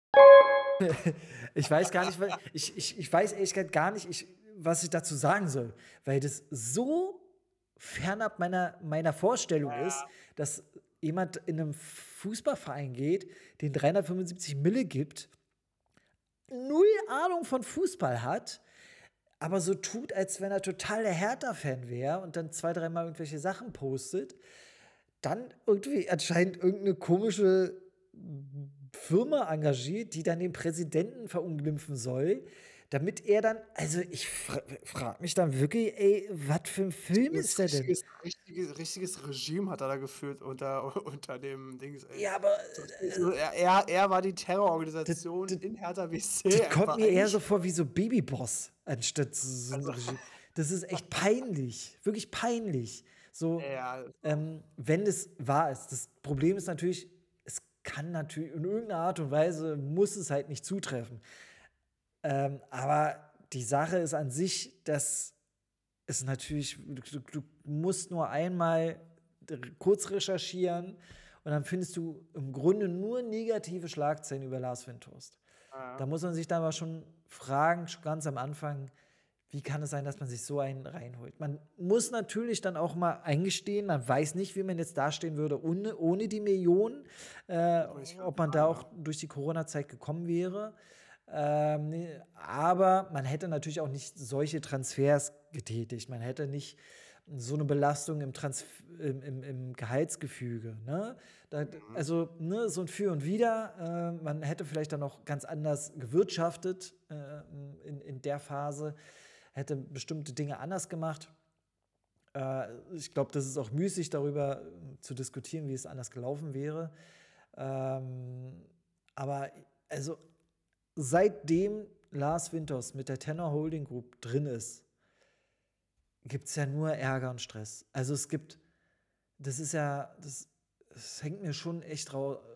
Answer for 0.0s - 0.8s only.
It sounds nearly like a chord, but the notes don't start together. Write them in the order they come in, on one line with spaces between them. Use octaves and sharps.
G#5 C#5 C6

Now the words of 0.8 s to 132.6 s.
ich weiß gar nicht, ich, ich, ich weiß ehrlich gar nicht, ich, was ich dazu sagen soll, weil das so fernab meiner, meiner Vorstellung ja. ist, dass jemand in einem Fußballverein geht, den 375 Mille gibt, null Ahnung von Fußball hat, aber so tut, als wenn er total der Hertha-Fan wäre und dann zwei, dreimal irgendwelche Sachen postet, dann irgendwie anscheinend irgendeine komische Firma engagiert, die dann den Präsidenten verunglimpfen soll, damit er dann, also ich fra frage mich dann wirklich, ey, was für ein Film ist der denn? Richtiges, richtiges, Regime hat er da geführt unter, unter dem Dings. Ey. Ja, aber Also er, er, er war die Terrororganisation Das- das- in Hertha BC. das kommt mir eher so vor wie so Babyboss, anstatt so ein Regime. Das ist echt peinlich, wirklich peinlich. So, Ja, ähm, wenn es wahr ist. Das Problem ist natürlich, es kann natürlich in irgendeiner Art und Weise muss es halt nicht zutreffen. Ähm, aber die Sache ist an sich, dass es natürlich, du, du musst nur einmal kurz recherchieren und dann findest du im Grunde nur negative Schlagzeilen über Lars Windhorst. Da muss man sich dann aber schon fragen, schon ganz am Anfang, wie kann es sein, dass man sich so einen reinholt? Man muss natürlich dann auch mal eingestehen, man weiß nicht, wie man jetzt dastehen würde ohne, ohne die Millionen, äh, ob man da auch durch die Corona-Zeit gekommen wäre. Ähm, aber man hätte natürlich auch nicht solche Transfers getätigt. Man hätte nicht so eine Belastung im, Transf im, im, im Gehaltsgefüge. Ne? Da, also ne, so ein Für und Wider. Äh, man hätte vielleicht dann noch ganz anders gewirtschaftet äh, in, in der Phase, hätte bestimmte Dinge anders gemacht. Äh, ich glaube, das ist auch müßig, darüber äh, zu diskutieren, wie es anders gelaufen wäre. Ähm, aber also seitdem Lars Winters mit der Tenor Holding Group drin ist, gibt es ja nur Ärger und Stress. Also es gibt, das ist ja, das, das hängt mir schon echt raus,